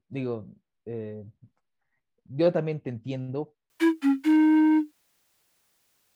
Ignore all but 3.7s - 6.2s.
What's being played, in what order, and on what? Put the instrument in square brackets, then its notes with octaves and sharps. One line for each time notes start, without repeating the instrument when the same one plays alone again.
[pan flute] E4
C#4
D#4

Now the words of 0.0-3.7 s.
Digo, eh, yo también te entiendo,